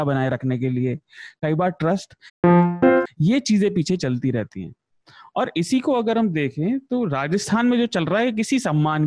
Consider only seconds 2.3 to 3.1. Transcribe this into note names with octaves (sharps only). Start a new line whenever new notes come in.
F3
C4 F4 C5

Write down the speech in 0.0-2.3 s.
बनाए रखने के लिए, कई बार ट्रस्ट